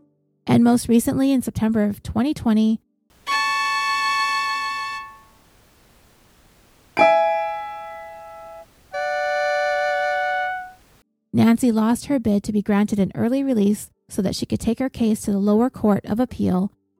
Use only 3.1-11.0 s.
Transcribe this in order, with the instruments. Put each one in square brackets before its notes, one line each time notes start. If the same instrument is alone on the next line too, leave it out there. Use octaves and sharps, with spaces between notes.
[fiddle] A5 C#6
[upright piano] E5 G#5 D7
[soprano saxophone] D5 [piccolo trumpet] F#5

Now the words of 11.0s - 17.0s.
Nancy lost her bid to be granted an early release so that she could take her case to the lower court of appeal